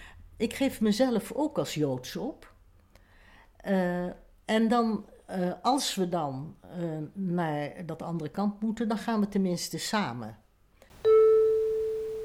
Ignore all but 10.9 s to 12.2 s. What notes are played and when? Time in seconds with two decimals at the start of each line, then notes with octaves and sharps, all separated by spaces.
11.05 A4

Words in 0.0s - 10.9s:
Ik geef mezelf ook als Joods op. en dan, als we dan naar dat andere kant moeten, dan gaan we tenminste samen.